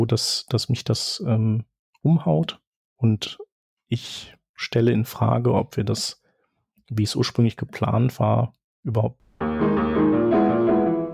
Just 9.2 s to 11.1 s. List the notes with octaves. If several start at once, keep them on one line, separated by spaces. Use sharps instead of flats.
D#2
D#3 G#3 D#4
D#2
D#3 G#3 D#4
A#2
G#3 B3 E4
A#2
G#3 B3 E4
E3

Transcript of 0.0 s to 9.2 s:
dass, dass mich das ähm, umhaut. Und ich stelle in Frage, ob wir das, wie es ursprünglich geplant war, überhaupt